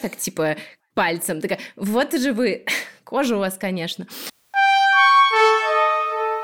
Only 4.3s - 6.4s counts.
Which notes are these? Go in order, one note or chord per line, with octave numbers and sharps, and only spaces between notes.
G5
C#6
A4
D#5
A4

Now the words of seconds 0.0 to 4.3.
так типа пальцем, такая, вот же вы, кожа у вас, конечно.